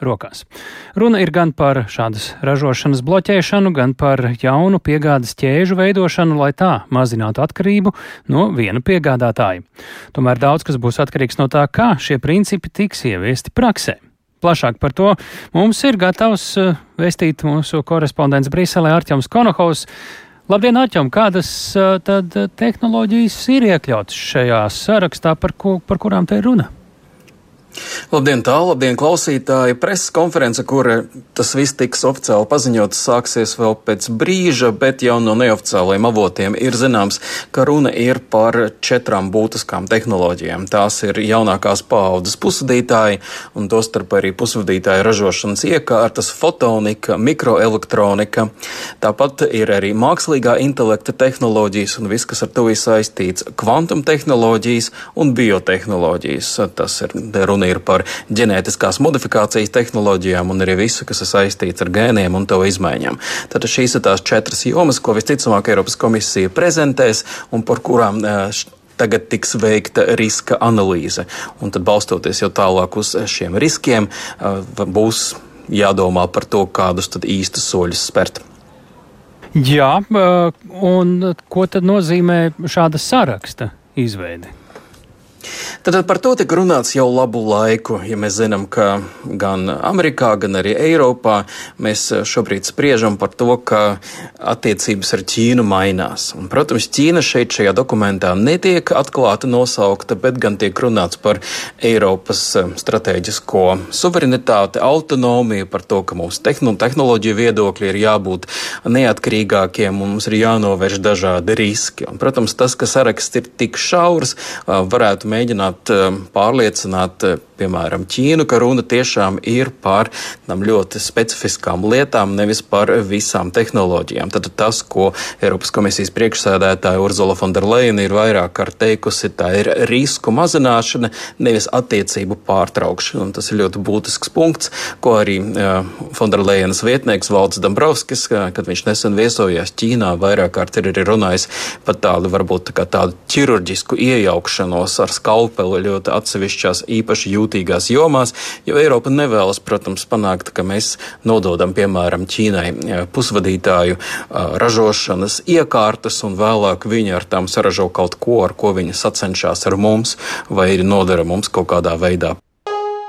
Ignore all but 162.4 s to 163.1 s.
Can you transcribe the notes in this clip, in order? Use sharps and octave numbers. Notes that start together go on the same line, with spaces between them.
G#4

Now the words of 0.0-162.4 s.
rokās. Runa ir gan par šādas ražošanas bloķēšanu, gan par jaunu piegādes ķēžu veidošanu, lai tā mazinātu atkarību no viena piegādātāja. Tomēr daudz kas būs atkarīgs no tā, kā šie principi tiks ieviesti praksē. Plašāk par to mums ir gatavs eh, vēstīt mūsu korespondents Briselē Arķems Konohovs. Labdien, Aķam! Kādas tad tehnoloģijas ir iekļautas šajā sarakstā, par, ko, par kurām te ir runa? Labdien, tālu, labdien, klausītāji! Preses konference, kur tas viss tiks oficiāli paziņots, sāksies vēl pēc brīža, bet jau no neoficiālajiem avotiem ir zināms, ka runa ir par četrām būtiskām tehnoloģijām. Tās ir jaunākās paaudzes pusvadītāji, un tostarp arī pusvadītāju ražošanas iekārtas, fotonika, mikroelektronika. Tāpat ir arī mākslīgā intelekta tehnoloģijas un viss, kas ar to ir saistīts- kvantum tehnoloģijas un biotehnoloģijas. Tas ir runa runa ir par ģenētiskās modifikācijas tehnoloģijām un arī visu, kas ir saistīts ar gēniem un to izmaiņām. Tad šīs ir tās četras jomas, ko visticamāk Eiropas komisija prezentēs un par kurām tagad tiks veikta riska analīze. Un tad balstoties jau tālāk uz šiem riskiem, būs jādomā par to, kādus tad īstus soļus spērt. Jā, un ko tad nozīmē šāda saraksta izveide? Tad par to tika runāts jau labu laiku. Ja mēs zinām, ka gan Amerikā, gan arī Eiropā mēs šobrīd spriežam par to, ka attiecības ar Ķīnu mainās. Un, protams, Ķīna šeit šajā dokumentā netiek atklāti nosaukta, bet gan tiek runāts par Eiropas eh, strateģisko suverenitāti, autonomiju, par to, ka mūsu tehnoloģiju viedokļi ir jābūt neatkarīgākiem un mums ir jānovērš dažādi riski. Un, protams, tas, ka saraksts ir tik šaurs, eh, varētu mēģināt eh, pārliecināt, eh, piemēram, Ķīnu, ka runa tiešām ir par ļoti specifiskām lietām, nevis par visām tehnoloģijām. Tad tas, ko Eiropas komisijas priekšsēdētāja Urzula Fonderleina ir vairāk kārt teikusi, tā ir risku mazināšana, nevis attiecību pārtraukšana. Un tas ir ļoti būtisks punkts, ko arī Fonderleinas vietnieks Valds Dombrovskis, kad viņš nesen viesojās Ķīnā, vairāk kārt ir arī runājis par tādu varbūt tā tādu ķirurģisku iejaukšanos ar skalpeli ļoti atsevišķās īpaši jūtīgās jomās, jo Eiropa nevēlas, protams, panākt, ka mēs nododam, piemēram, Ķīnai e, pusvadītāju e, ražošanas iekārtas un vēlāk viņi ar tām saražo kaut ko, ar ko viņi sacenšas ar mums vai ir nodara mums kaut kādā veidā